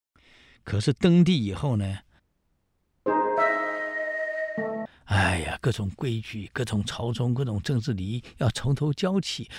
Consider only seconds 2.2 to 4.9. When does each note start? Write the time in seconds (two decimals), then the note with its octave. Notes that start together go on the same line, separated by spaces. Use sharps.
3.06 D#4 G#4 C5
3.38 D#5 E5
4.58 A3